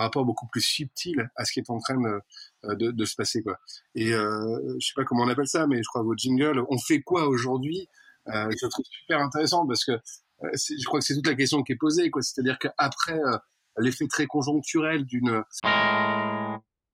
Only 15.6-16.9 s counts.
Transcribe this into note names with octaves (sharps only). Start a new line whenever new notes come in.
A2 G#3 A#4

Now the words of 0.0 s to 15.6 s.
rapport beaucoup plus subtil à ce qui est en train de, de, de se passer quoi. Et euh, je sais pas comment on appelle ça, mais je crois votre jingle, on fait quoi aujourd'hui euh, je trouve super intéressant parce que euh, je crois que c'est toute la question qui est posée, quoi. C'est-à-dire qu'après euh, l'effet très conjoncturel d'une,